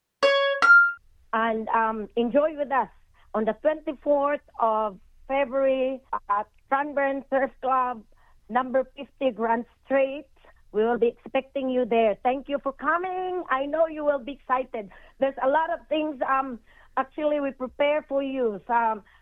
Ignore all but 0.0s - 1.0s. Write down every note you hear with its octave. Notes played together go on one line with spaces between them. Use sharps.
C#5
F6